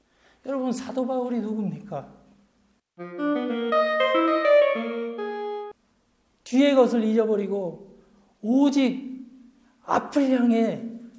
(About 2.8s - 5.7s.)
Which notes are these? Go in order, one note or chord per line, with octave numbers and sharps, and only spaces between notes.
F3
D4
B3
A#3
D#5
C5
E4
D#5
D5
C#5
A#3
G#4